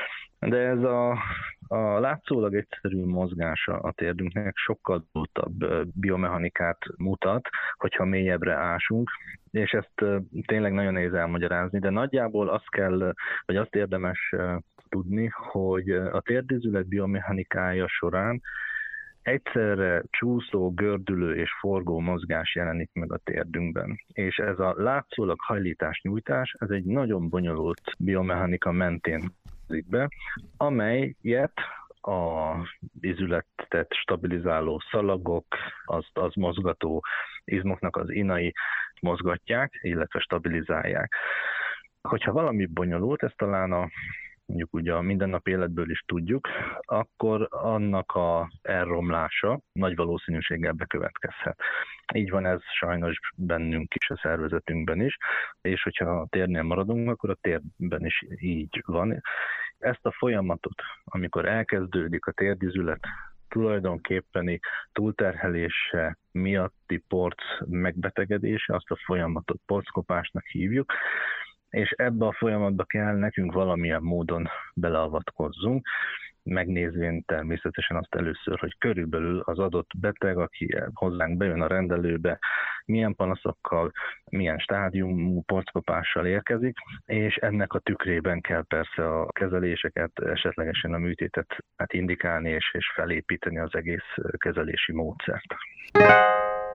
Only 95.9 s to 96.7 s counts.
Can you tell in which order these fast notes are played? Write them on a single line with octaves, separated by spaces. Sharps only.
G#4 D#5 C5 F#5